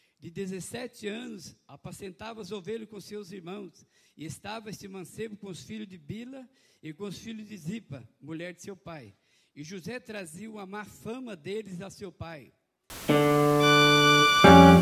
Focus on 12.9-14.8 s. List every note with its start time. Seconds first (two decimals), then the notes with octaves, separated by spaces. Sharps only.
13.10 D3
13.61 D6 F#6
14.44 F2 G3 C#4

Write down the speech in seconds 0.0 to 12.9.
de 17 anos, apacentava as ovelhas com seus irmãos, e estava este mancebo com os filhos de Bila e com os filhos de Zipa, mulher de seu pai. E José trazia uma má fama deles a seu pai.